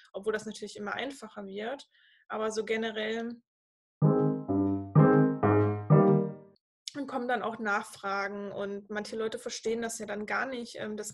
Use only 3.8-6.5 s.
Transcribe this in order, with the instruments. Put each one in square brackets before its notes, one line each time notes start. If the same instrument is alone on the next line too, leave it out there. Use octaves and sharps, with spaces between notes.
[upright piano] D#3 G#3 C4
G2
D#3 G#3 C4
G#2
D#3 G3 A#3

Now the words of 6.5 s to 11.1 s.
kommen dann auch Nachfragen und manche Leute verstehen das ja dann gar nicht, ähm, dass